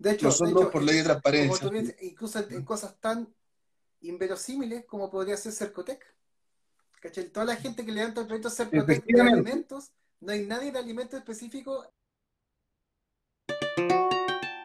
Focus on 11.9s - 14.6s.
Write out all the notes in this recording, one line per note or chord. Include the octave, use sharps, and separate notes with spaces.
D5
D5
F3
F#4
A#5
G5
A5